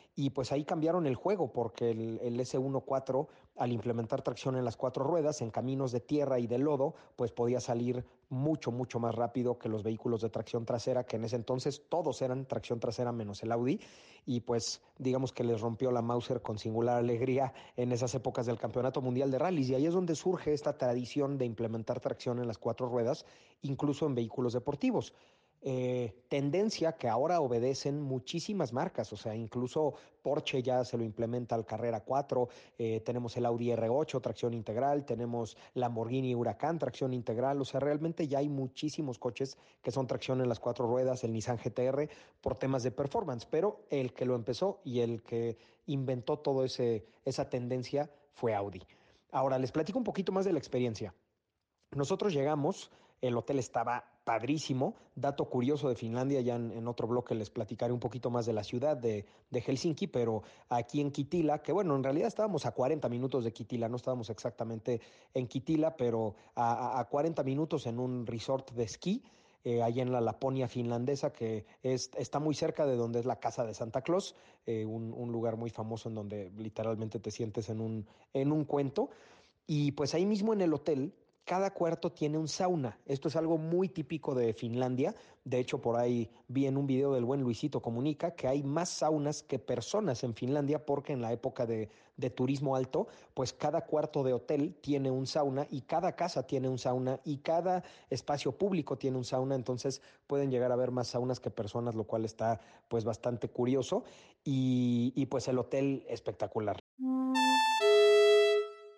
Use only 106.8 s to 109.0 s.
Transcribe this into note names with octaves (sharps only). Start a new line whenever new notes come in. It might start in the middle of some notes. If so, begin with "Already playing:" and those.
C4
A5
G#4 E5